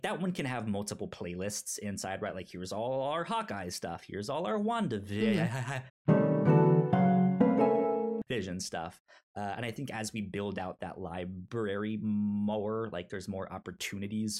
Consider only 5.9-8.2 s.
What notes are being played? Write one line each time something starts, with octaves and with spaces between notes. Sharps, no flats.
C3 D#3 G3 A3 C#4
D3 E3 B3 F#4 A4
C#3 F#3 F5 F#5 C6
A3 A#3 C4 C#4 B4 F5
A3 C#4 A4 A#4 E5 G#5